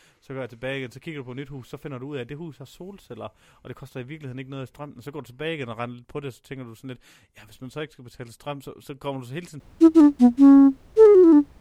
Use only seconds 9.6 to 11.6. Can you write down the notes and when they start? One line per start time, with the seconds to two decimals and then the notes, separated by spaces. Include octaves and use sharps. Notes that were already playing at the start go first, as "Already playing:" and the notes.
9.81 E4
9.95 E4
10.00 D4
10.20 B3
10.38 C#4
10.97 A4
11.06 G#4
11.15 F#4
11.24 E4
11.32 D4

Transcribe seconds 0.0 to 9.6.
Så går jeg tilbage igen, så kigger du på et nyt hus, så finder du ud af, at det hus har solceller, og det koster i virkeligheden ikke noget i strøm. Og så går du tilbage igen og render lidt på det, så tænker du sådan lidt, ja, hvis man så ikke skal betale strøm, så, så kommer du så hele tiden